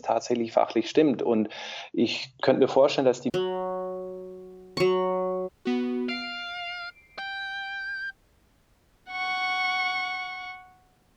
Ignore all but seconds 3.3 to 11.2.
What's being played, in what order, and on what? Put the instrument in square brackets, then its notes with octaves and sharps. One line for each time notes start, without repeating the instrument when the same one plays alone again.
[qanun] F#3
F#3 C#6
[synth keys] B3 F#4
[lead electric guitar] F5 [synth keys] C7 D7
[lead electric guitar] G5
[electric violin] F#5 C#6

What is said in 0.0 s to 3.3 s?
tatsächlich fachlich stimmt? Und ich könnte mir vorstellen, dass die